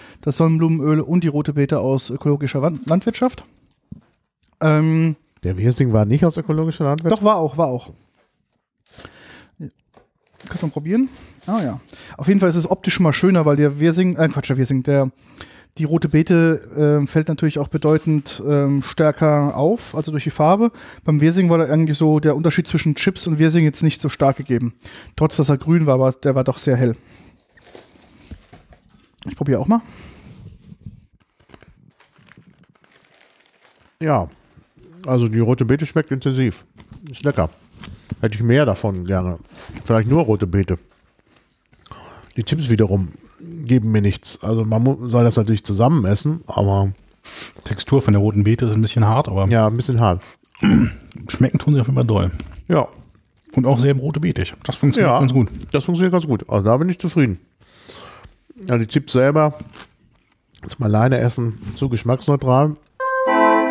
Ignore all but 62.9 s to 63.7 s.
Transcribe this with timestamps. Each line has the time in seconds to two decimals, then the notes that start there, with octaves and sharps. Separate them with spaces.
63.00 C5
63.27 A3 C4 E4 B5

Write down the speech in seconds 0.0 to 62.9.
das Sonnenblumenöl und die rote Beete aus ökologischer Landwirtschaft. Ähm, Der Wirsing war nicht aus ökologischer Landwirtschaft. Doch, war auch, war auch. Kannst du mal probieren? Ah ja. Auf jeden Fall ist es optisch schon mal schöner, weil der Wirsing, äh Quatsch, der Wirsing, der, die rote Beete ähm, fällt natürlich auch bedeutend ähm, stärker auf, also durch die Farbe. Beim Wirsing war da eigentlich so der Unterschied zwischen Chips und Wirsing jetzt nicht so stark gegeben. Trotz, dass er grün war, aber der war doch sehr hell. Ich probiere auch mal. Ja. Also die rote Beete schmeckt intensiv. Ist lecker. Hätte ich mehr davon gerne. Vielleicht nur rote Beete. Die Chips wiederum geben mir nichts. Also man soll das natürlich zusammen essen, aber Textur von der roten Beete ist ein bisschen hart, aber ja, ein bisschen hart. schmecken tun sie auf jeden Fall doll. Ja, Und auch sehr rote Beetig. Das funktioniert Ja. ganz gut. das funktioniert ganz gut. Also da bin ich zufrieden. Ja, die Chips selber zum alleine essen zu geschmacksneutral.